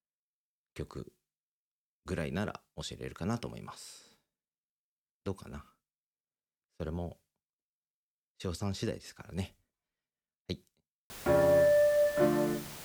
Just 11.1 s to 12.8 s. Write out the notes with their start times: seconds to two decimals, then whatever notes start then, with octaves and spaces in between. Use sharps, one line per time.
11.26 F2 C#3 F3 D5
12.17 D3 F3 A3 D4 F4